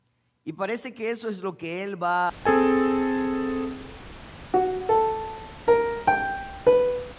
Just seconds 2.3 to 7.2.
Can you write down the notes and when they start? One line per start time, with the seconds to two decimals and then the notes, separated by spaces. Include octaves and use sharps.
2.45 C4 G#4 A4 G#5
4.54 F#4
4.89 A4
5.68 A#4
6.07 G5
6.67 B4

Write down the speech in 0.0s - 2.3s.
Y parece que eso es lo que Él va